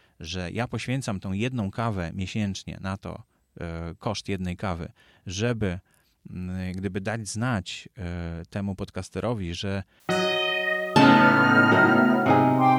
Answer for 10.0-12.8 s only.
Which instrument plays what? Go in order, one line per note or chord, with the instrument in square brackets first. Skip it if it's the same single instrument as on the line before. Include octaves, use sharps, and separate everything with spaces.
[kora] F#3 [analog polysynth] D#5
[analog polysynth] A2 B3 [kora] C#3 G#3 [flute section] D#4 F6 [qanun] A5
[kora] F#3 A#4 E5
C3 D#4 G#4
[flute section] G5 C6 D6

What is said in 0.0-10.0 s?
że ja poświęcam tą jedną kawę miesięcznie na to, e, koszt jednej kawy, żeby gdyby dać znać e, temu podcasterowi, że,